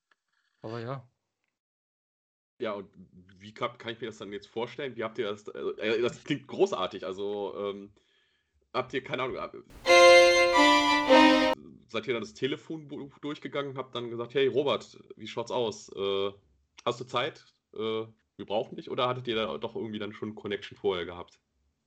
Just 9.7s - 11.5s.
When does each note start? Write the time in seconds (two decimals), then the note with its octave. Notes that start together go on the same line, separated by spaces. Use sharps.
9.86 F4 C5 C6 C7
10.53 D4 B5 D6
11.07 C4 D#4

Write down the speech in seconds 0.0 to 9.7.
Aber ja. Ja, und wie kann, kann, ich mir das dann jetzt vorstellen? Wie habt ihr das? Äh, das klingt großartig. Also, ähm, habt ihr, keine Ahnung,